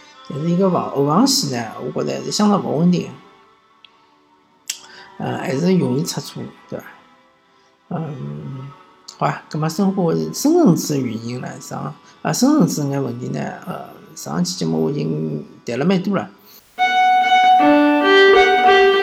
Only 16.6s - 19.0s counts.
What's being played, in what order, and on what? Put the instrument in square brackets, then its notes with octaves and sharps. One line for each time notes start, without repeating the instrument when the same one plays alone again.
[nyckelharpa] F#5
F#5
D4
G4
F#5
G4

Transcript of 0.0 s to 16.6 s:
但是一个防后防线呢，我觉着还是相当勿稳定，呃，还是容易出错，对伐？嗯，好啊，葛末生活深层次原因呢，上啊深层次眼问题呢，呃，上期节目我已经谈了蛮多了，